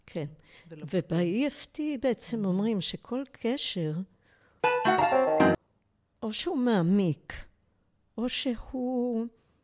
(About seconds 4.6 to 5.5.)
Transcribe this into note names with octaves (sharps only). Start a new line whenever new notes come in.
B4 A5
A3 F#4 F#5
D4 F5 A5 A#5
C4 C#5
D#3
F#2 E3 F#3 G#3 C4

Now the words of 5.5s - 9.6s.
או שהוא מעמיק, או שהוא